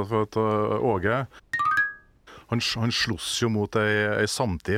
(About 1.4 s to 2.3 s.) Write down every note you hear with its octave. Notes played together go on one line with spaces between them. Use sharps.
A#6
D6
D#6
G6
G#6